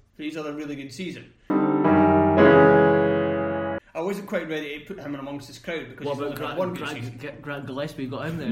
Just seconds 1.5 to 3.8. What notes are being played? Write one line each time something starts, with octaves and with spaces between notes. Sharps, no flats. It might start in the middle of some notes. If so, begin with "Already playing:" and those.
Already playing: D3 G3 C4 D#4
F#2 D#3 G3
C#3 E3 G#3 C#4